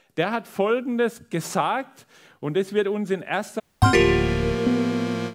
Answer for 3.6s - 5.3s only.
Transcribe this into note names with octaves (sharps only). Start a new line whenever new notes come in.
G#2 B2 C4 F#5 C6 F6 G6
D1 A2 F3 A#3 F4 G4 A#4
B3